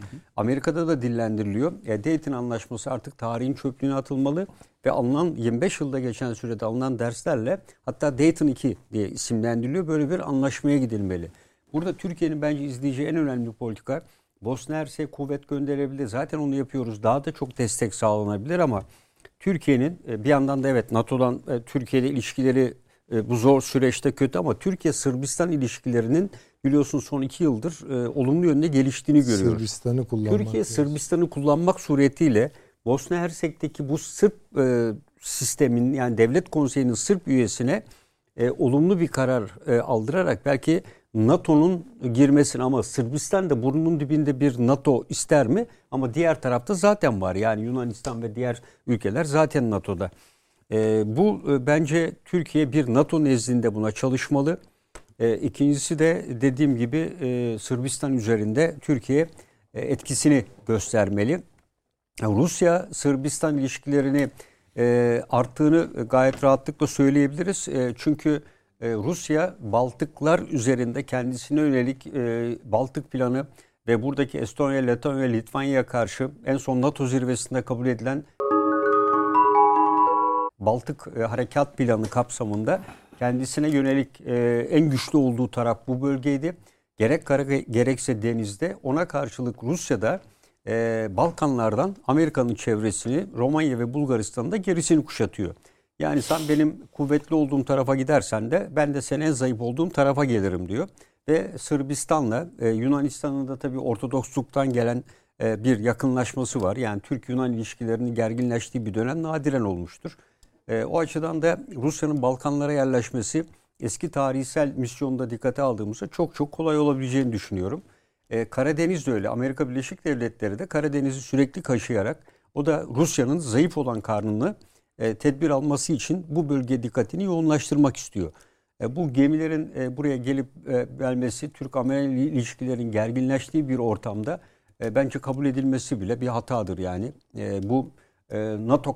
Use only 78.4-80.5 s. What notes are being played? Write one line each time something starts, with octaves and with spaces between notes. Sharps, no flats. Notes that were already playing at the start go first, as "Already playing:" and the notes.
Already playing: G#4 C#5 C#6 D#6
D#4 D#6
F#6
G#4 F#6
D#6
D#6
D#4 C#6
B5
G#4
G#5
D#4 B5
C#6
B5
B4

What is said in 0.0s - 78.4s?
hı. Amerika'da da dillendiriliyor. E, Dayton Anlaşması artık tarihin çöplüğüne atılmalı ve alınan 25 yılda geçen sürede alınan derslerle hatta Dayton 2 diye isimlendiriliyor. Böyle bir anlaşmaya gidilmeli. Burada Türkiye'nin bence izleyeceği en önemli politika Bosna Hersek kuvvet gönderebilir. Zaten onu yapıyoruz. Daha da çok destek sağlanabilir ama Türkiye'nin e, bir yandan da evet NATO'dan e, Türkiye'de ilişkileri e, bu zor süreçte kötü ama Türkiye-Sırbistan ilişkilerinin biliyorsun son iki yıldır e, olumlu yönde geliştiğini görüyoruz. Sırbistan'ı kullanmak. Türkiye Sırbistan'ı kullanmak suretiyle Bosna Hersek'teki bu Sırp e, sistemin yani devlet konseyinin Sırp üyesine e, olumlu bir karar e, aldırarak belki NATO'nun girmesini ama Sırbistan da burnunun dibinde bir NATO ister mi? Ama diğer tarafta zaten var. Yani Yunanistan ve diğer ülkeler zaten NATO'da. E, bu e, bence Türkiye bir NATO nezdinde buna çalışmalı. E, ikincisi de dediğim gibi e, Sırbistan üzerinde Türkiye e, etkisini göstermeli. Rusya Sırbistan ilişkilerini e, arttığını gayet rahatlıkla söyleyebiliriz. E, çünkü e, Rusya Baltıklar üzerinde kendisine yönelik e, Baltık planı ve buradaki Estonya, Letonya, Litvanya'ya karşı en son NATO zirvesinde kabul edilen